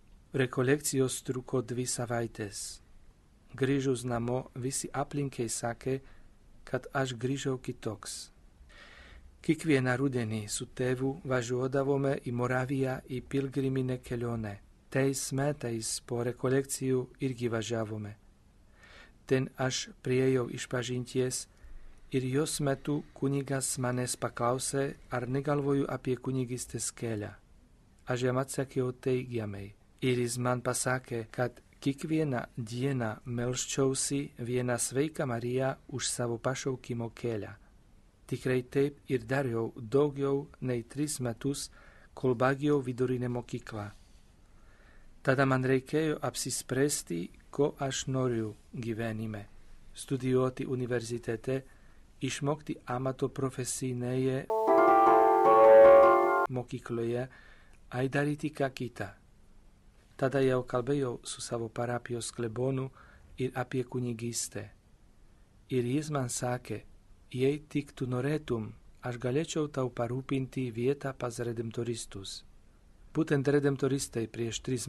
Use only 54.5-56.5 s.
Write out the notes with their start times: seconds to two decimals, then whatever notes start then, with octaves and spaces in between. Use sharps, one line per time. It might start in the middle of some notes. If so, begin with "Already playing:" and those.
Already playing: A3
54.67 E4 G4
54.78 F4
54.88 G4
55.06 E4 F4 A4
55.45 G3 A4 C#5
55.64 A4 C#5
55.84 D4 F4
56.03 F4
56.22 F4